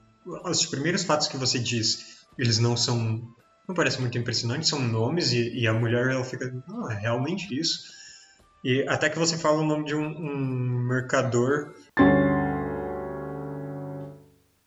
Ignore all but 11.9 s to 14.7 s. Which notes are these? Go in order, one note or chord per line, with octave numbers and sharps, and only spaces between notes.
D2 G2 C#4 C6 A6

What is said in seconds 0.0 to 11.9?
os primeiros fatos que você diz, eles não são. não parecem muito impressionantes, são nomes, e, e a mulher ela fica. Ah, é realmente isso. E até que você fala o nome de um, um mercador